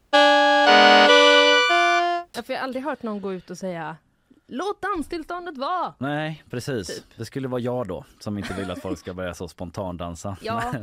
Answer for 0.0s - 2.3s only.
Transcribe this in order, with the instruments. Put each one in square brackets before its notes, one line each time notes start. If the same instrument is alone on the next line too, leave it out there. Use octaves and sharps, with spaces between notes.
[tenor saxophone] D4 [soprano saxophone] G#5
[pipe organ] G#3 B3 A#4 [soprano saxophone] F#5
[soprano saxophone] B4 [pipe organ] D6 F#6
[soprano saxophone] F4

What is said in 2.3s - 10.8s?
Ja, för jag har aldrig hört någon gå ut och säga Låt danstillståndet vara! Nej precis. Typ. Det skulle vara jag då som inte vill att folk ska börja så spontandansa Ja.